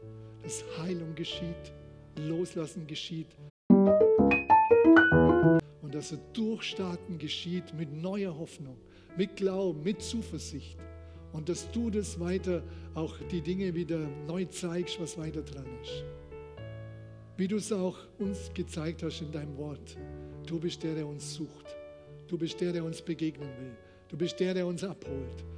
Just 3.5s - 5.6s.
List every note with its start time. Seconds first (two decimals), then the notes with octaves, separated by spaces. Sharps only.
3.70 G3
3.87 D#5
4.00 A4
4.18 C#2
4.31 D#7
4.50 A5
4.71 A#4
4.84 E4
4.96 F#6
5.12 E2
5.29 F4
5.42 E3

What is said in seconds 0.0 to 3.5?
dass Heilung geschieht, Loslassen geschieht